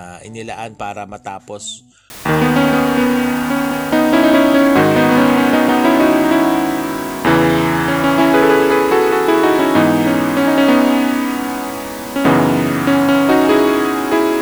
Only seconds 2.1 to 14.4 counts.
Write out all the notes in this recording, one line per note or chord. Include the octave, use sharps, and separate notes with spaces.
D#2 D#3
B3
C#4
B3
B3
C#4
C#4
B3 D#4
C#4 E4
D#4
C#4 E4
C#4
G#2 D#3 D#4 F#4
B3 D#4
B3
C#4
C#4
B3 D#4
B3 D#4
C#4 E4
D#4 F#4
D#4
C#4 E4
E2 C#3 E3
C#4
C#4
C#4 E4
G#4 B4
A4
G#4 B4
G#4 B4
F#4 A4
F#4 A4
E4 G#4
D#4 F#4
C#4 E4
G#2 E3 B3 D#4
C#4
C#4
D#4
C#4
B3 D#4
C#4
F#2 C#3 E3 B3 D#4
C#4
C#4
D#4 F#4
E4 G#4
E4 G#4